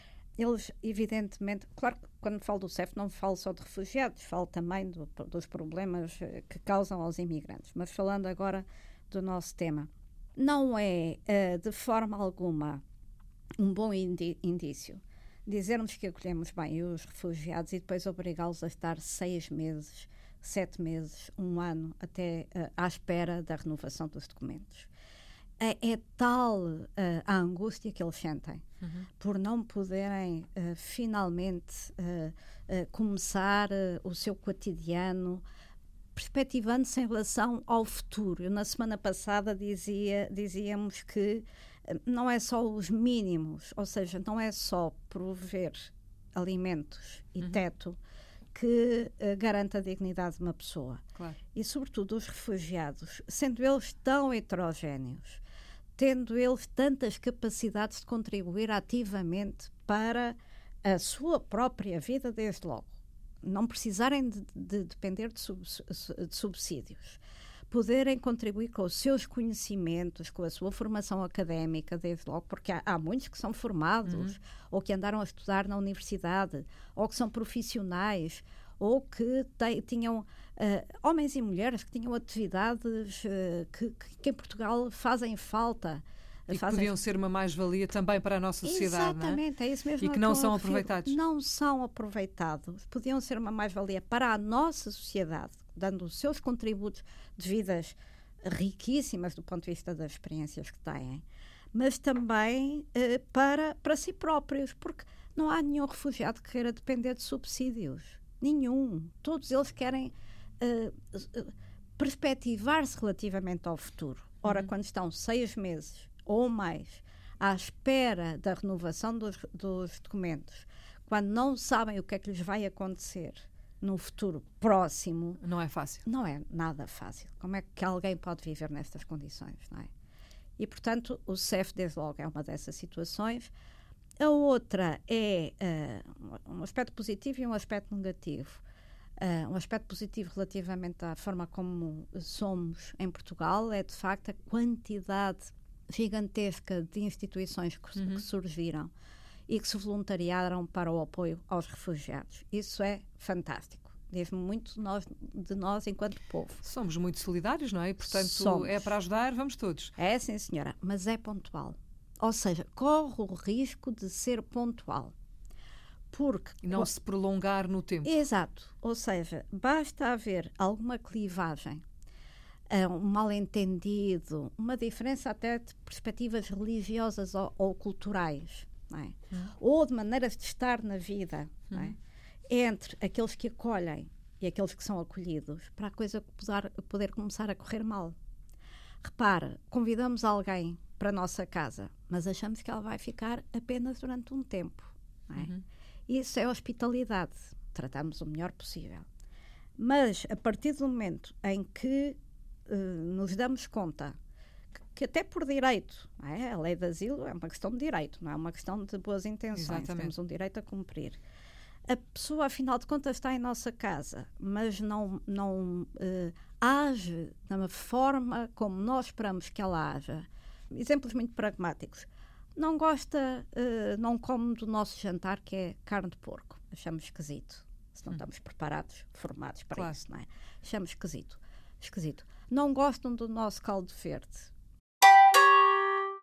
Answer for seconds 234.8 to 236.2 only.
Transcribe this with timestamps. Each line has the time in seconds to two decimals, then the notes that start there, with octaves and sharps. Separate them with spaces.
235.02 G4 B5
235.34 G4 C#5 A#5